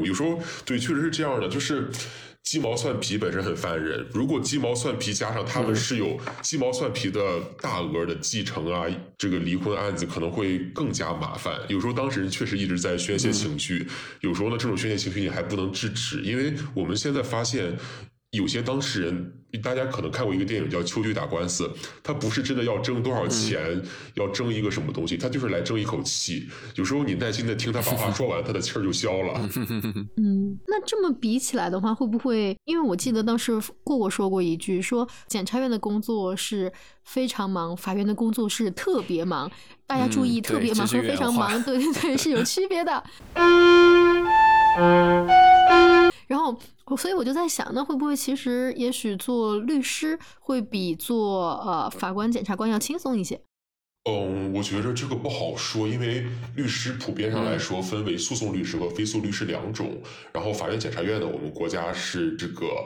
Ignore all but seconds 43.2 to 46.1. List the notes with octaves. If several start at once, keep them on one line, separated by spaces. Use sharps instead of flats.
F4
A5
F3
F#5
F4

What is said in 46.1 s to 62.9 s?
然后，所以我就在想，那会不会其实也许做律师会比做呃法官、检察官要轻松一些？嗯，我觉着这个不好说，因为律师普遍上来说分为诉讼律师和非诉律师两种。然后法院、检察院呢，我们国家是这个